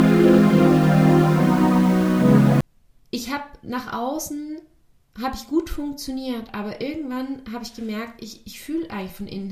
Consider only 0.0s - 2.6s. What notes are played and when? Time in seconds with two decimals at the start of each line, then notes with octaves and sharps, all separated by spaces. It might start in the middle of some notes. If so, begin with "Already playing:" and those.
Already playing: E3 G#3 C4 F4
0.42 D#3 G3 C4 F4
1.29 F#3 B3 D#4
2.16 C#3 E3 G#3 B3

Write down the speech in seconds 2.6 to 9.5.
ich habe nach außen habe ich gut funktioniert, aber irgendwann habe ich gemerkt, ich, ich fühle eigentlich von innen